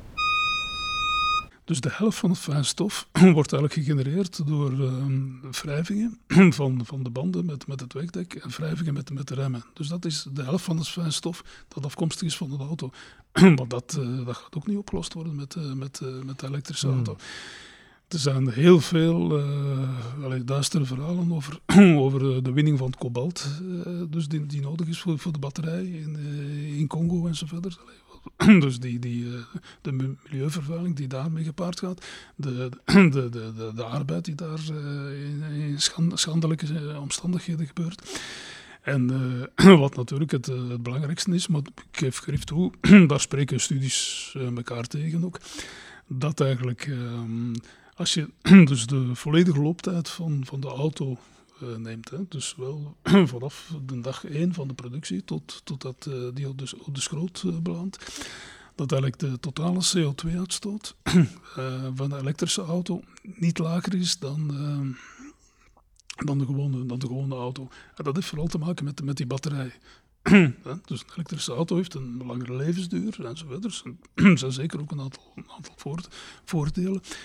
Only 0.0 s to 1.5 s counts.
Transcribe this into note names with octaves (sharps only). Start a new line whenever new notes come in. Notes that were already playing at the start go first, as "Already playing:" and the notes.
D#6